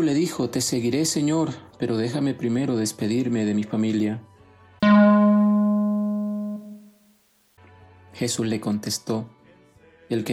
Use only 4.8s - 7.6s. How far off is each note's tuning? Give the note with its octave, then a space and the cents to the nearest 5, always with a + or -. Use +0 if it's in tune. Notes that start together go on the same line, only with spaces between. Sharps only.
G#3 +5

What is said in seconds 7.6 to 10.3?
Jesús le contestó, El que